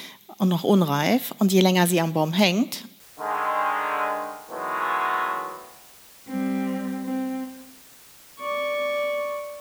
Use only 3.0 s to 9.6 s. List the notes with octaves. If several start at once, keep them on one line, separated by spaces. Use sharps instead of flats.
D3 D#3 G#3
D#3 E3 F#3 G#3 A3 B3
G3 C4
C4
D5 C#6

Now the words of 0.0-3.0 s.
und noch unreif. Und je länger sie am Baum hängt,